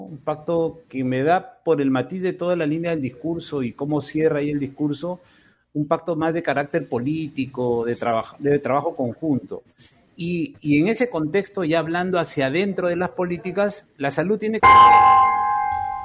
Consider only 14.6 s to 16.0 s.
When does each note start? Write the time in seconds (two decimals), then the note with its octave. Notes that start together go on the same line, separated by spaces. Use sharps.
14.63 G5 G#5 C6 C7